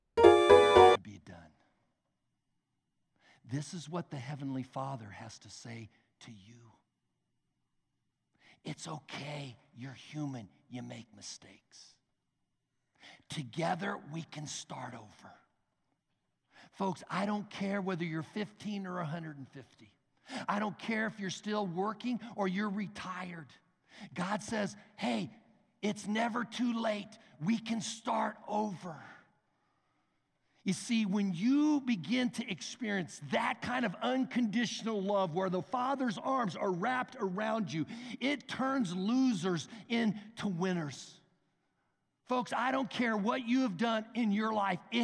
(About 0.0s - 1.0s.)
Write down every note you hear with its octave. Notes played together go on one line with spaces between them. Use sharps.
A#4
F4 G#4 D5
G#4 B4
F#4 A#4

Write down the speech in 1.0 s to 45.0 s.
to be done. This is what the Heavenly Father has to say to you. It's okay, you're human, you make mistakes. Together, we can start over. Folks, I don't care whether you're 15 or 150. I don't care if you're still working or you're retired. God says, hey, it's never too late. We can start over. You see, when you begin to experience that kind of unconditional love where the Father's arms are wrapped around you, it turns losers into winners. Folks, I don't care what you have done in your life, it